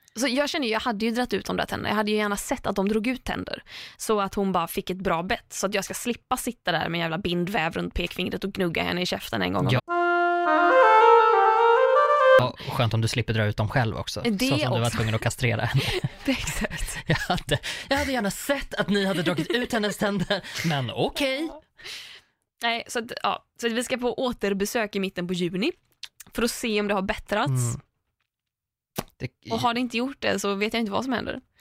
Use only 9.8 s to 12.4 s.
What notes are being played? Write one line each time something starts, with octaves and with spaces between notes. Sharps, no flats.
F4
D#4
F4
C5
A4
A#4
A4
G4
A4
A#4
C5
C5
D5
D5
C5